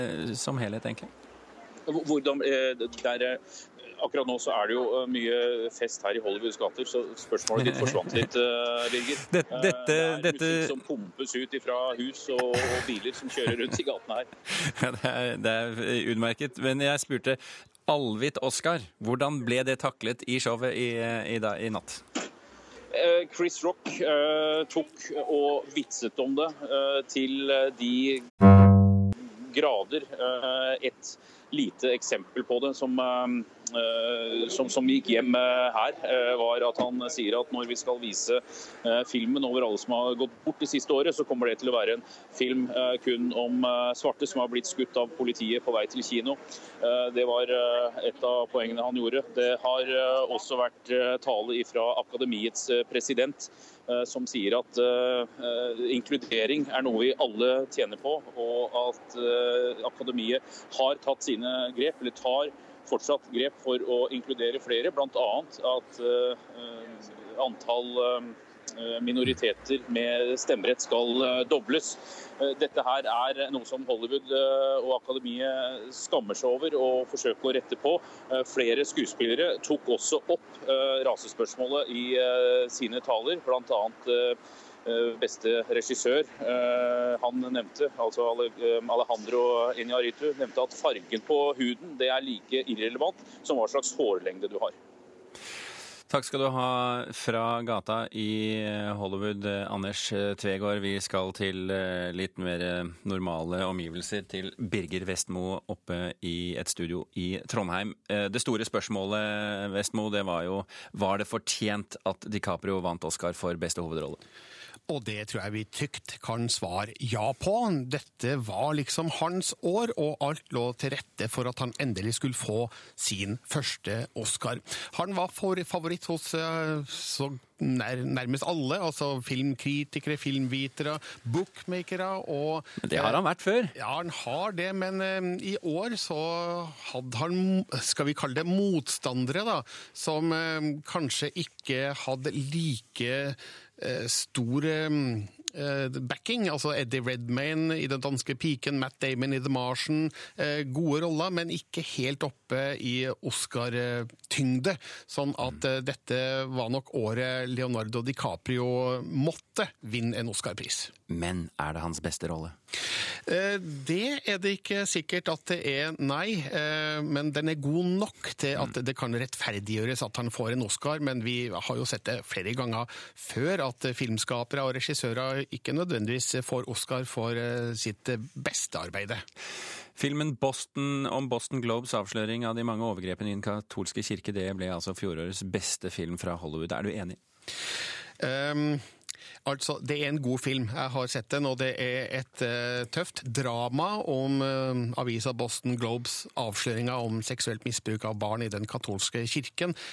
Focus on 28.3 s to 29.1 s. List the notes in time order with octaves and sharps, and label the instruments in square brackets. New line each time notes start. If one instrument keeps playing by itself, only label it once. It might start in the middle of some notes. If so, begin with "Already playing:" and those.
[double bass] G2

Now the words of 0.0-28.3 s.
som helhet, egentlig? Hvordan, der akkurat nå så er det jo eh, mye fest her i Hollywoods gater, så spørsmålet ditt forsvant litt, Birger. Dette, dette, det er dette... musikk som pumpes ut fra hus og, og, biler som kjører rundt i gatene her. Ja, det er, det er utmerket. Men jeg spurte Alvit Oskar, hvordan ble det taklet i showet i, i, i natt? Chris Rock eh, tok og vitset om det eh, til de